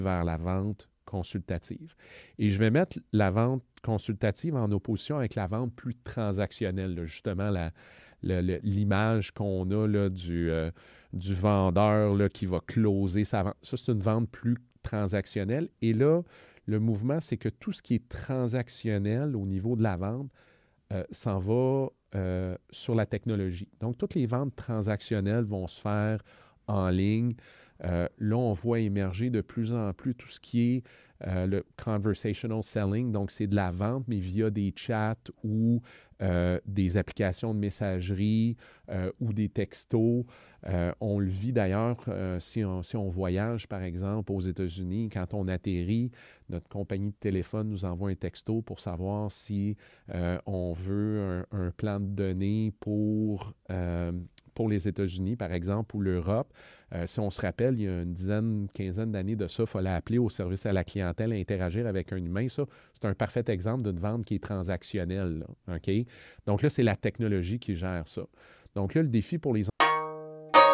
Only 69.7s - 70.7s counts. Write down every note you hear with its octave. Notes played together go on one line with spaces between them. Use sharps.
D#3 C#6
D#3 D#4 C#5